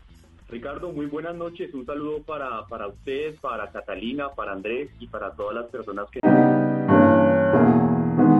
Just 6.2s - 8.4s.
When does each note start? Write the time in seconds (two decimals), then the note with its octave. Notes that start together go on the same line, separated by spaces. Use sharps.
6.23 C#3 G3 B3 D#4 G4
6.88 G2 E3 A#3 C#4
7.53 E2 B2 A#3 E4 G#4
8.18 D#3 G#3 B3 D#4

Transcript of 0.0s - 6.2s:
Ricardo, muy buenas noches. Un saludo para, para ustedes, para Catalina, para Andrés y para todas las personas que